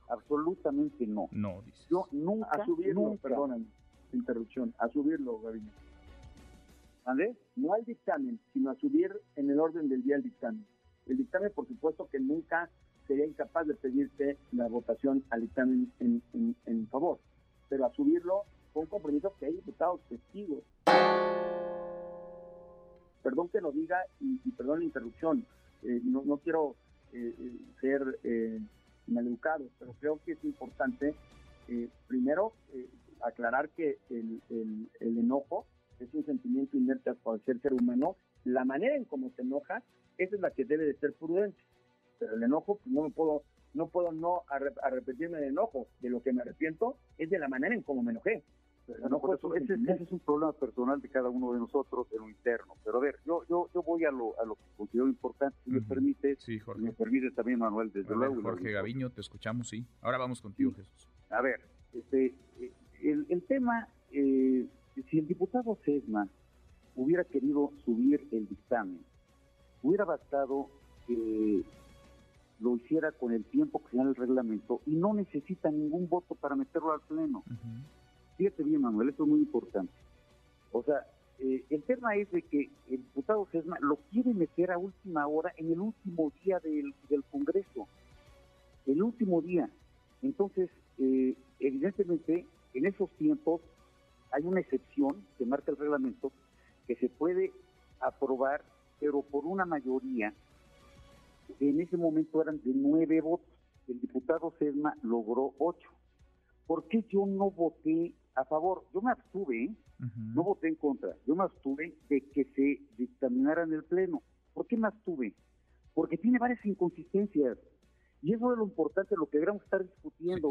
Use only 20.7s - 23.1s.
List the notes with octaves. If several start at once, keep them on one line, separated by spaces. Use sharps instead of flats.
F3 G#3 D4 F#4 G4